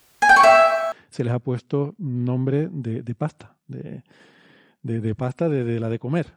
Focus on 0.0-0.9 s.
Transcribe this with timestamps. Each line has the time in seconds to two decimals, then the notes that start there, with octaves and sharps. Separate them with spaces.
0.22 G#5
0.29 G5
0.36 C#6
0.43 E5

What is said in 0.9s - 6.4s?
se les ha puesto nombre de, pasta, de, de, pasta de, la de comer.